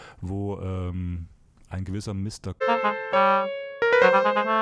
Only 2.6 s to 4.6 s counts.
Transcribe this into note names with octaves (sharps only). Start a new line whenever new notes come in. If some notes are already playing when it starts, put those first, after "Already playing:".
Already playing: A4 C5
A#3
G#3
G3 C#5
A#4
B4
F#3 C5
G3
G#3
G#3
A3